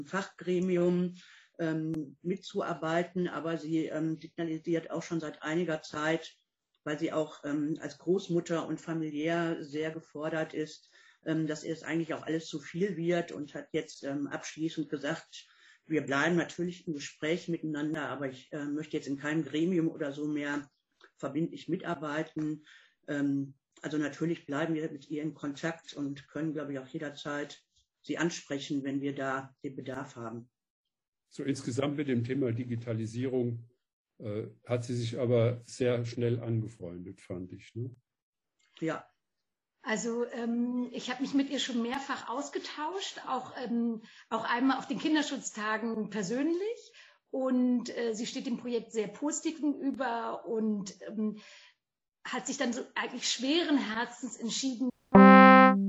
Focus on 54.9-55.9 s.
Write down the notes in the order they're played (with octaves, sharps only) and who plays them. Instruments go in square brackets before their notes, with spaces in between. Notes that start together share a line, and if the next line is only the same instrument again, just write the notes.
[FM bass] G3 [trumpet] C4